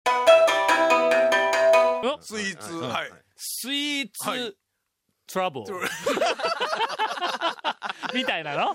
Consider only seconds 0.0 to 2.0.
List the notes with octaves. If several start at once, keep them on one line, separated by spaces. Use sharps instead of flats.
B3 F#5
C3 E5
G3 D5
C3 E4
B3
C3
G3
C3
B3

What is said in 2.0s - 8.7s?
んスイーツ、はい。スイーはツ、トラブル。みたいなの？